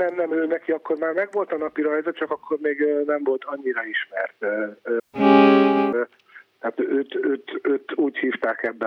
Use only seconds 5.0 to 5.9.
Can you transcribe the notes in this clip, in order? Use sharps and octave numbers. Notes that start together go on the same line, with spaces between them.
G#3 C#4 G4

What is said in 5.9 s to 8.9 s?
Tehát őt, őt, őt úgy hívták ebbe